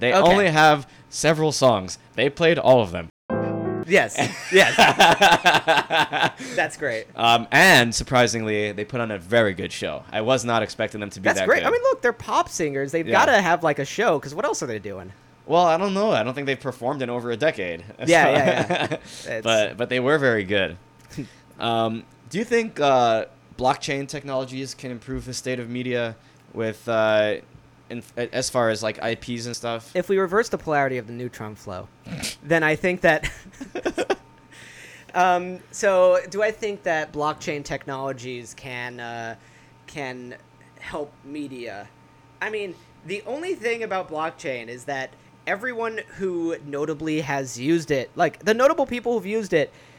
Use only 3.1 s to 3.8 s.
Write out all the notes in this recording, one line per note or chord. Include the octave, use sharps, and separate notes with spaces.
A2 E3 G3 C5
F#4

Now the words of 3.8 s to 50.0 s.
Yes. yes. That's great. Um, and surprisingly, they put on a very good show. I was not expecting them to be That's that great. good. I mean, look, they're pop singers. They've Yeah. got to have like a show because what else are they doing? well, I don't know. I don't think they've performed in over a decade. Yeah, yeah, yeah. But but they were very good. um, do you think uh, blockchain technologies can improve the state of media? with uh, in, as far as like IPs and stuff. if we reverse the polarity of the neutron flow, then I think that. um, so, do I think that blockchain technologies can uh, can help media? I mean, the only thing about blockchain is that everyone who notably has used it, like the notable people who've used it,